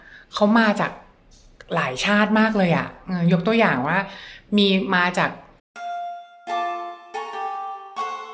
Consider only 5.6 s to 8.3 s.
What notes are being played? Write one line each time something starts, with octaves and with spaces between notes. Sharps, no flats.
F5
F4 A4 A5 D6
A4 G#5 A#5 C#6
G4 G5
A4 C5 F#5 C#6